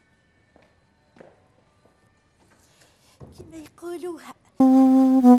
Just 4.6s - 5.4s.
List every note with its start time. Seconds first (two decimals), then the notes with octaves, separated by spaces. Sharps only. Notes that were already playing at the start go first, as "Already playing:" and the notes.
Already playing: C4
5.22 B3